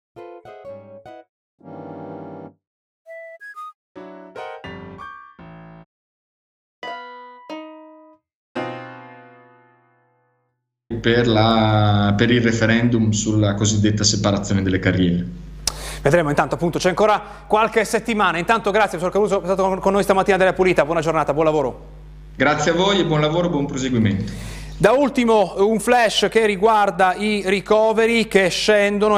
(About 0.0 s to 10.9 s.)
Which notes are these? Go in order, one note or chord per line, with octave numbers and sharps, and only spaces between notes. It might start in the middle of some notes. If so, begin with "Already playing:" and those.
F4 A4 B4 C5
G#4 C5 D#5 E5 F#5
G#2 G3 C#4 C#5
E4 B4 D#5 F#5
G2 D#3 E3 G3 A#3 C#4
E5
G#6
D#6
F#3 D4 E4 F#4
A4 A#4 C5 D#5 F#5 G5
G1 F2 G3 A6 B6 F7
C#6 D6 G6
A1
B3 F5 B5
D#4
B2 C4 D#4 F4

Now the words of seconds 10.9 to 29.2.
per, la, per il referendum sulla cosiddetta separazione delle carriere. Vedremo intanto appunto c'è ancora qualche settimana. Intanto grazie professor Caruso per essere stato con noi stamattina della Pulita. Buona giornata, buon lavoro. Grazie a voi e buon lavoro, buon proseguimento. Da ultimo un flash che riguarda i ricoveri che scendono,